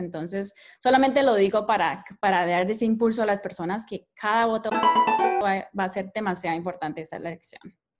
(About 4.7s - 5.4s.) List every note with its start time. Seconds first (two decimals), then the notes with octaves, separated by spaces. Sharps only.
4.71 E4 B4 A5
4.83 B5
4.95 B5
5.07 A5
5.19 F#4 B4 G5